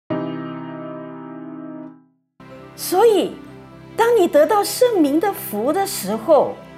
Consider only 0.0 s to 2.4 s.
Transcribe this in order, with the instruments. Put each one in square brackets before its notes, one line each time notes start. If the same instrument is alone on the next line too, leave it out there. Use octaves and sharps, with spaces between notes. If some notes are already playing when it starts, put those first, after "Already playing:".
[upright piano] C3 E3 D#4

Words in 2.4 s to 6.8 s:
所以，当你得到圣名的福的时候，